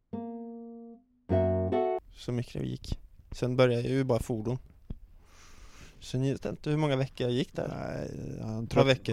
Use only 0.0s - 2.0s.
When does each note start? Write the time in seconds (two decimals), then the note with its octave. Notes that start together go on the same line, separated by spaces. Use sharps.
0.13 A#3
1.29 F#2 A#3 F#4 E5
1.72 F#4 A4 E5 F#5